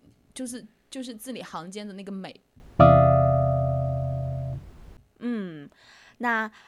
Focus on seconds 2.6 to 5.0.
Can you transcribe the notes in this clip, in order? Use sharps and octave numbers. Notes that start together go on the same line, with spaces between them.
E2 C3 D5 E5 F5 D#6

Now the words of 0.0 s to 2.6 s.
就是就是字里行间的那个美。